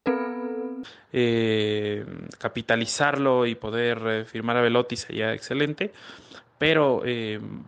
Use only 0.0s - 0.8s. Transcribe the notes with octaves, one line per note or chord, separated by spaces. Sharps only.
B3 C4 A4 B4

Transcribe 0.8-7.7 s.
eh, capitalizarlo y poder eh, firmar a Velotti sería excelente, pero eh,